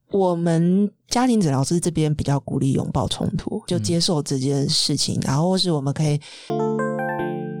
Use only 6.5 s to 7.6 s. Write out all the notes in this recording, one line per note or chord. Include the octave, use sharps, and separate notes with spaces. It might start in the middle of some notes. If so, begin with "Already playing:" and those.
Already playing: D3 A3 F4
A4
C5
G5
A5
D3 F3 A3 G5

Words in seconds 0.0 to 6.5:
我们家庭诊疗师这边比较鼓励拥抱冲突，就接受这件事情，然后或是我们可以